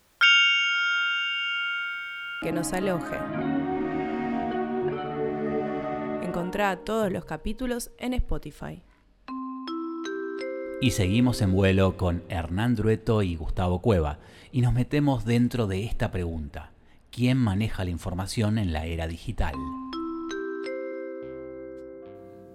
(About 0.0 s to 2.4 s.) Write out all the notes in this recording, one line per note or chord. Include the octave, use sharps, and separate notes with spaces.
F6 G6 C#7 F7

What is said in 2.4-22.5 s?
que nos aloje. Encontrá todos los capítulos en Spotify. Y seguimos en vuelo con Hernán Drueto y Gustavo Cueva, y nos metemos dentro de esta pregunta. ¿Quién maneja la información en la era digital?